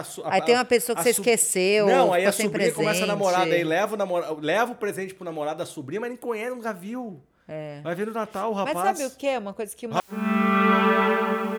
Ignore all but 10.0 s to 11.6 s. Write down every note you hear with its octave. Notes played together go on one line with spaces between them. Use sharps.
G3 A3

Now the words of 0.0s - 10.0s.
a- Aí tem uma pessoa que você esqueceu, Não, aí a sobrinha começa a namorar, presente. daí leva o, namora... leva o presente pro namorado da sobrinha, mas nem conhece, nunca viu. É. Vai ver no Natal, o Mas rapaz... sabe o que? Uma coisa que O uma.